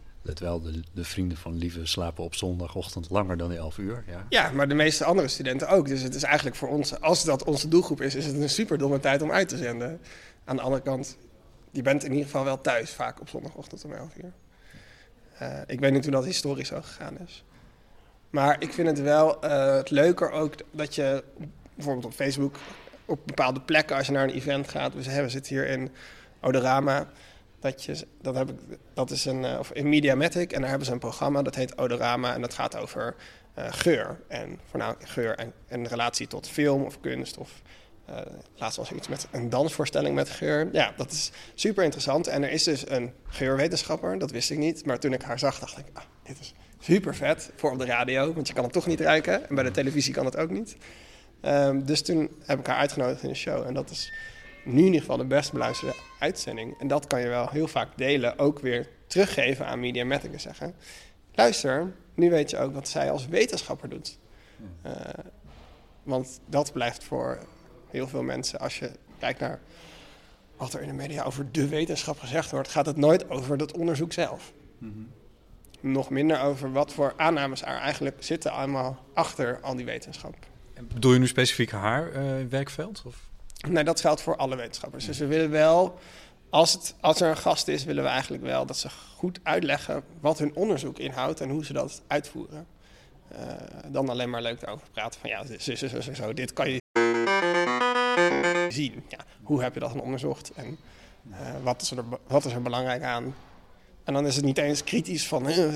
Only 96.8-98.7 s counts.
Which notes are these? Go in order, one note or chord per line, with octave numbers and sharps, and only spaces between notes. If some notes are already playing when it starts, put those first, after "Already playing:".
A#2
A#2
G3
F3
F3
B2
B3
B3
F3
C#2
F3
F3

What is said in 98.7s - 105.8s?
zien. Ja, hoe heb je dat dan onderzocht en uh, wat, is er, wat is er belangrijk aan? En dan is het niet eens kritisch van